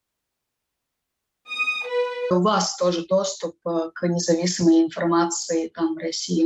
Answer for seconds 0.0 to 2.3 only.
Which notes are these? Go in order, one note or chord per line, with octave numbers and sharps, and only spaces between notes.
D#6
B4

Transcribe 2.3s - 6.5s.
у вас тоже доступ э, к независимой информации там в России.